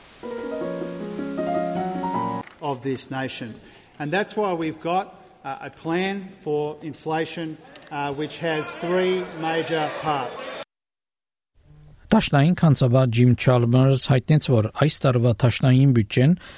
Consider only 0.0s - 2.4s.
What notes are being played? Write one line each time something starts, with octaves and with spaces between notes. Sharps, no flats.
A#3 B4
A#4
C#4 B4
D#5
F3 C#5
F3
G#3
C#4
F3 D#5
F5
F3 D#5
F#3 F#5
C#4
A#5
A#2 B5